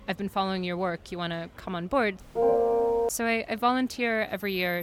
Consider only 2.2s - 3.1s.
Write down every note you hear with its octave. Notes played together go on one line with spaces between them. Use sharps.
A#3
C4
D5